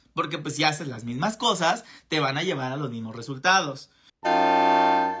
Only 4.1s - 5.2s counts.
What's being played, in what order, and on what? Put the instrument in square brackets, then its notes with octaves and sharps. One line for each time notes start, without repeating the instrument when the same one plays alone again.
[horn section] F#2 C#4 D#4 F4 G5 A5